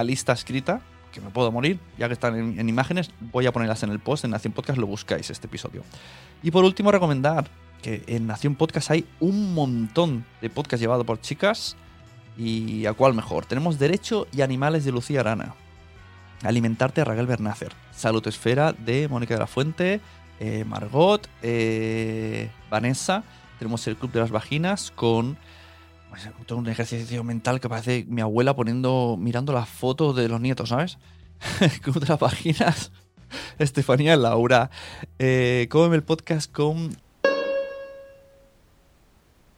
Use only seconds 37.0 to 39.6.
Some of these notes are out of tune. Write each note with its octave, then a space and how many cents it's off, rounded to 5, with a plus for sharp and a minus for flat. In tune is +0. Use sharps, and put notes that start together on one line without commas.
C#5 -20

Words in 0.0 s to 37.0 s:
lista escrita, que me puedo morir, ya que están en, en, imágenes, voy a ponerlas en el post, en Nación Podcast lo buscáis este episodio. Y por último recomendar que en Nación Podcast hay un montón de podcasts llevados por chicas ¿Y a cuál mejor? Tenemos Derecho y Animales de Lucía Arana. Alimentarte a Raquel Bernácer. Salud Esfera de Mónica de la Fuente. Eh, Margot. Eh, Vanessa. Tenemos el Club de las Vaginas con pues, un ejercicio mental que parece mi abuela poniendo, mirando las fotos de los nietos, ¿sabes? con otras páginas. Estefanía Laura. Eh, Cómeme el podcast con